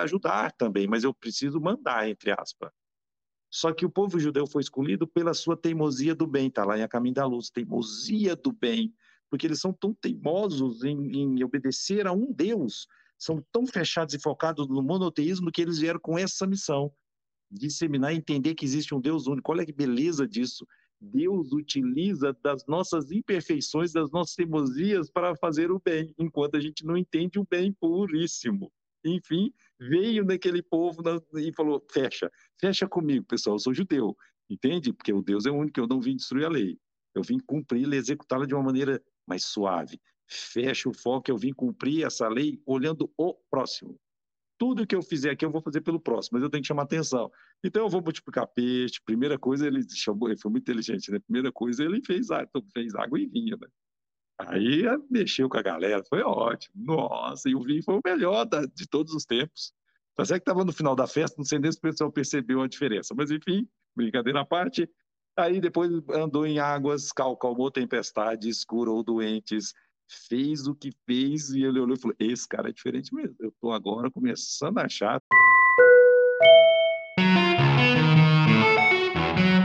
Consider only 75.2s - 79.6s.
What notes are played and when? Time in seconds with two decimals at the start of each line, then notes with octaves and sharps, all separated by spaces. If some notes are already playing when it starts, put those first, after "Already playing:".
75.31 C6 B6
75.78 B4 F#6
76.40 E5 C#7 G7
77.18 F#3
77.36 F4
77.58 C#2
77.77 B3
77.96 D#3
78.16 D#3
78.47 A2
78.61 A4
78.78 F#5
78.91 F#4
79.16 E2
79.37 F#3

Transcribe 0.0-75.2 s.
ajudar também, mas eu preciso mandar, entre aspas. Só que o povo judeu foi escolhido pela sua teimosia do bem, está lá em A Caminho da Luz, teimosia do bem porque eles são tão teimosos em, em obedecer a um Deus, são tão fechados e focados no monoteísmo que eles vieram com essa missão, disseminar e entender que existe um Deus único. Olha que beleza disso. Deus utiliza das nossas imperfeições, das nossas teimosias para fazer o bem, enquanto a gente não entende o bem puríssimo. Enfim, veio naquele povo e falou: fecha, fecha comigo, pessoal, eu sou judeu, entende? Porque o Deus é único, eu não vim destruir a lei. Eu vim cumpri-la e executá-la de uma maneira mais suave. Fecha o foco, eu vim cumprir essa lei olhando o próximo. Tudo que eu fizer aqui eu vou fazer pelo próximo, mas eu tenho que chamar atenção. Então eu vou multiplicar peixe. Primeira coisa, ele chamou, ele foi muito inteligente, né? Primeira coisa, ele fez, fez água e vinho, né? Aí mexeu com a galera, foi ótimo. Nossa, e o vinho foi o melhor da, de todos os tempos. Tá certo que estava no final da festa, não sei nem se o pessoal percebeu a diferença, mas enfim, brincadeira à parte, Aí depois andou em águas, calcalmou tempestades, curou doentes, fez o que fez, e ele olhou e falou: Esse cara é diferente mesmo. Eu estou agora começando a achar,